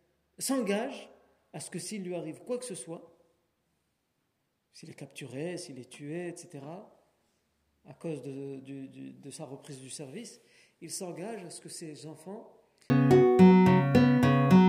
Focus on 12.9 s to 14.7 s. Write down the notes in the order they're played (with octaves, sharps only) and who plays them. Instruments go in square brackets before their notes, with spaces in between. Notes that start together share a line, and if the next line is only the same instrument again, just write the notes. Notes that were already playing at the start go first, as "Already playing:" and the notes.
Already playing: [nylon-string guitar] C#3 B3
F#4
F#3
C#3
B3
C#3
F#3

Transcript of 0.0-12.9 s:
s'engage à ce que s'il lui arrive quoi que ce soit, s'il est capturé, s'il est tué, etc., à cause de, sa reprise du service, il s'engage à ce que ses enfants